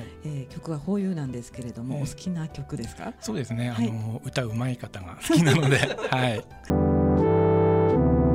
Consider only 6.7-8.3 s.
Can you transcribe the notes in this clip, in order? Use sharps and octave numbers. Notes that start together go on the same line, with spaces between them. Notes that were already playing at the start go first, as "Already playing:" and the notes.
Already playing: E2 D3 G3 B3
G2 E3 G3 A4
D2 C3 E3 B3